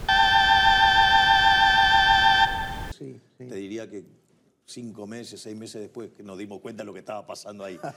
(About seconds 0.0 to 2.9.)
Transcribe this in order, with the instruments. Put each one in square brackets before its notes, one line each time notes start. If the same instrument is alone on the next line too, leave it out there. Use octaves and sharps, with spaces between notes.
[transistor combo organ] G5 A5